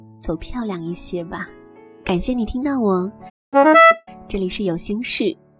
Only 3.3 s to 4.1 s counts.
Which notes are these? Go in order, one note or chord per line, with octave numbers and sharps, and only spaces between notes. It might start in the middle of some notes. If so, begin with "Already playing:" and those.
C#4
D#4
E5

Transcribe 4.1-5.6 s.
这里是有心事，